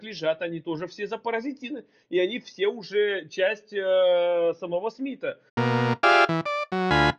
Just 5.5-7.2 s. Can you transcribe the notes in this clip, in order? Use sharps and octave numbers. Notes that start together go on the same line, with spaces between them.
B2 A#3
F4 G4 G#4 D5 E5 F5
E3
D5
F#3
D2 F4 G#5 B5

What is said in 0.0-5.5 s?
лежат, они тоже все запаразитины. И они все уже часть э, самого Смита.